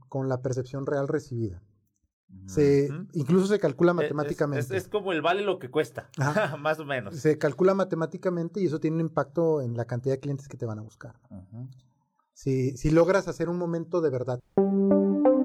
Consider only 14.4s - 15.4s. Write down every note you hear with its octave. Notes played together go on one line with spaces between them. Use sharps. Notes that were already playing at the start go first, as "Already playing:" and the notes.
G3
D4
C4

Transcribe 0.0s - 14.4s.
con, la percepción real recibida. Se, Incluso se calcula matemáticamente. Es, como el vale lo que cuesta, más o menos. Se calcula matemáticamente y eso tiene un impacto en la cantidad de clientes que te van a buscar. Si, si logras hacer un momento de verdad,